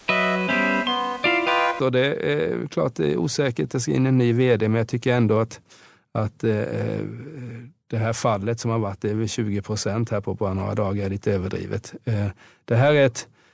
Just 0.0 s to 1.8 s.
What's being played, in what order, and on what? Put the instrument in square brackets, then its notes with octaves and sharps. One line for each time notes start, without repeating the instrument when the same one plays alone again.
[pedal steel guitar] F#3 B4 [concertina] D#5 E5
[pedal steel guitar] G3 B3 C#4 [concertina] C5 E5 B5
[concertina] B3 [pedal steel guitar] C6
[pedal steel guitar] E4 F4 D5 [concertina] F5
[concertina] F4 B4 G5 [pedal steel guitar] D#5 F5 D6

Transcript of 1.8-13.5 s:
Och det är klart det är osäkert, det ska in en ny vd, men jag tycker ändå att, att eh, eh det här fallet som har varit över 20 procent här på bara några dagar är lite överdrivet. Eh, det här är ett